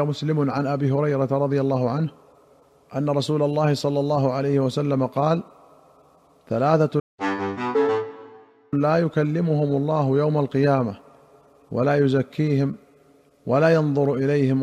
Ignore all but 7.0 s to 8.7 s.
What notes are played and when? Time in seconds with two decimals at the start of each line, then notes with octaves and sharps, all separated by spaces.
7.20 G2
7.38 G2
7.57 B2
7.74 C#3 A4
7.88 A2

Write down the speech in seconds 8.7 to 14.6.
لا يكلمهم الله يوم القيامة ولا يزكيهم ولا ينظر إليهم